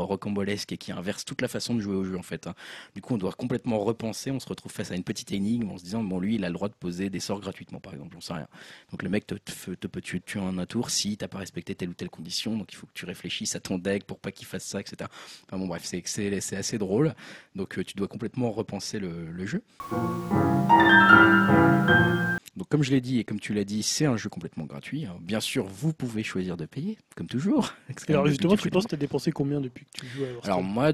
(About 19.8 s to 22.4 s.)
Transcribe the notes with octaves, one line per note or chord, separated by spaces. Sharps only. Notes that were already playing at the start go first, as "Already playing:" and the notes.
Already playing: C#6
A#2 F3
C#3 E3 G3
A2 G3 A#5
A6
G6
E6
A2 G3 F6
C#3 E3 G3
A#2 F3 G6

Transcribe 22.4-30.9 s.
Donc comme je l'ai dit et comme tu l'as dit, c'est un jeu complètement gratuit. Bien sûr, vous pouvez choisir de payer, comme toujours. Alors justement, tu penses as dépensé combien depuis que tu joues à Hearthstone Alors moi,